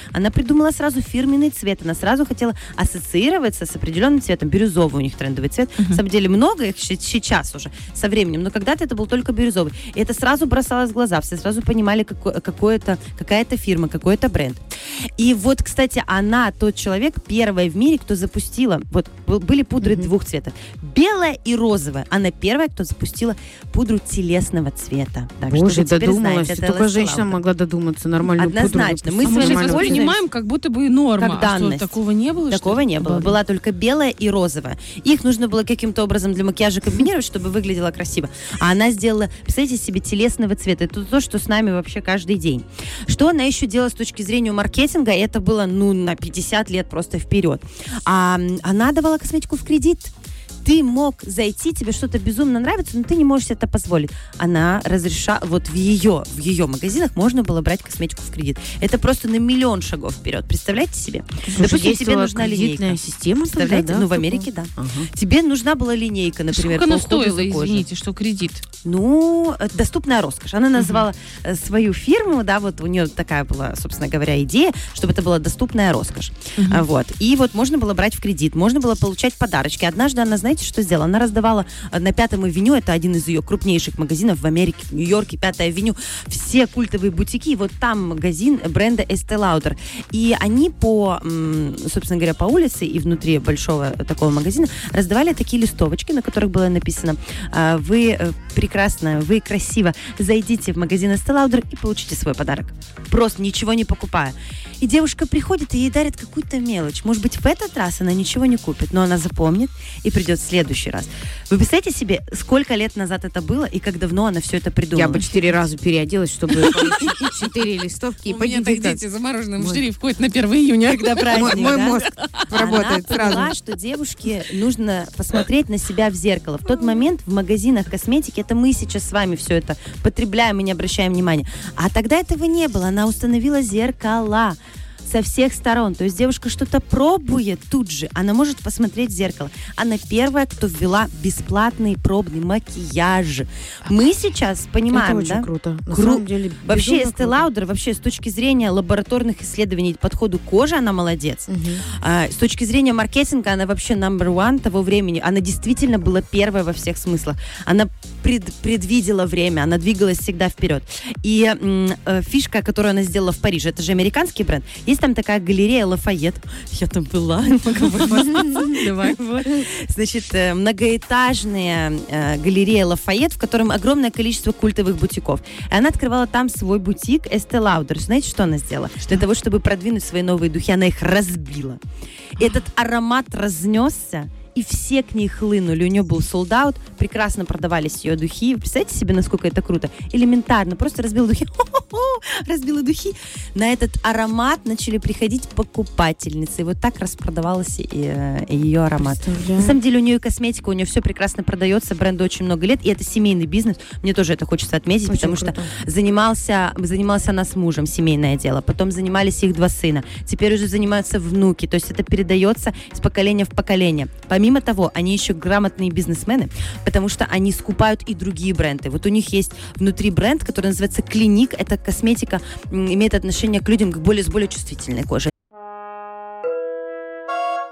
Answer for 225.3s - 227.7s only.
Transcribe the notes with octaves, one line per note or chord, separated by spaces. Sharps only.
G#3
E4 B4
C#5 F5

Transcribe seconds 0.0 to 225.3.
Она придумала сразу фирменный цвет. Она сразу хотела ассоциироваться с определенным цветом. Бирюзовый у них трендовый цвет. На самом деле много их сейчас уже со временем, но когда-то это был только бирюзовый. И это сразу бросалось в глаза. Все сразу понимали, какой- какое-то, какая-то фирма, какой-то бренд. И вот, кстати, она тот человек, первая в мире, кто запустила, вот был- были пудры двух цветов, белая и розовая. Она первая, кто запустила пудру телесного цвета. Так что Боже, вы теперь додумалась. знаете, это Только женщина могла додуматься нормально. Однозначно. Мы мы сейчас Нормально. воспринимаем как будто бы норма. А что, данность. такого не было? Такого не было. Была только белая и розовая. Их нужно было каким-то образом для макияжа комбинировать, чтобы выглядело красиво. А она сделала, представьте себе, телесного цвета. Это то, что с нами вообще каждый день. Что она еще делала с точки зрения маркетинга? Это было, ну, на 50 лет просто вперед. А, она давала косметику в кредит. Ты мог зайти, тебе что-то безумно нравится, но ты не можешь себе это позволить. Она разрешала, вот в ее, в ее магазинах можно было брать косметику в кредит. Это просто на миллион шагов вперед. Представляете себе? Допустим, тебе нужна линейка. система тогда, Представляете? да, ну, в? Америке, да. Ага. Тебе нужна была линейка, например, Сколько она стоила, извините, что кредит? Ну, э, доступная роскошь. Она назвала э, свою фирму, да, вот у нее такая была, собственно говоря, идея, чтобы это была доступная роскошь. А, Вот. И вот можно было брать в кредит, можно было получать подарочки. Однажды она, знаете, что сделала? Она раздавала э, на Пятом авеню, это один из ее крупнейших магазинов в Америке, в Нью-Йорке, Пятая авеню, все культовые бутики, и вот там магазин бренда Estee Lauder. И они по, собственно говоря, по улице и внутри большого такого магазина раздавали такие листовочки, на которых было написано а, вы э, прекрасно, вы красиво, зайдите в магазин Estee Lauder и получите свой подарок. Просто ничего не покупая. И девушка приходит и ей дарит какую-то мелочь. Может быть, в этот раз она ничего не купит, но она запомнит и придет в следующий раз. Вы представляете себе, сколько лет назад это было и как давно она все это придумала? Я бы четыре раза переоделась, чтобы четыре листовки У меня так дети замороженные Мой- мужчине входят на 1 июня. когда праздник, Мой мозг работает сразу. что девушке нужно посмотреть на себя в зеркало. В тот момент в магазинах косметики, это мы сейчас с вами все это потребляем и не обращаем внимания. А тогда этого не было. Она установила зеркала со всех сторон. То есть девушка что-то пробует тут же. Она может посмотреть в зеркало. Она первая, кто ввела бесплатный пробный макияж. Мы сейчас понимаем, Это очень да? круто. На Кру- самом деле, Вообще, Estee. Lauder, вообще, с точки зрения лабораторных исследований по подходу кожи, она молодец. Мгм. А, с точки зрения маркетинга, она вообще number one того времени. Она действительно была первая во всех смыслах. Она пред- предвидела время, она двигалась всегда вперед. И э, фишка, которую она сделала в Париже, это же американский бренд. Есть там такая галерея Лафайет. Я там была, могу. Давай. Значит, э, многоэтажная э, галерея Лафайет, в котором огромное количество культовых бутиков. И она открывала там свой бутик Estee Lauder. Знаете, что она сделала? Для того, чтобы продвинуть свои новые духи, она их разбила. Этот аромат разнесся, и все к ней хлынули. У нее был солдат, прекрасно продавались ее духи. Представляете себе, насколько это круто? Элементарно, просто разбила духи, Хо-хо-хо, разбила духи. На этот аромат начали приходить покупательницы. И вот так распродавался и, э, и ее аромат. На самом деле у нее косметика, у нее все прекрасно продается, бренду очень много лет, и это семейный бизнес. Мне тоже это хочется отметить, Очень потому круто. что занимался, занимался она с мужем, семейное дело. Потом занимались их два сына. Теперь уже занимаются внуки. То есть это передается из поколения в поколение. Помимо того, они еще грамотные бизнесмены, потому что они скупают и другие бренды. Вот у них есть внутри бренд, который называется Клиник. Это косметика, м, имеет отношение к людям к более, с более чувствительной коже.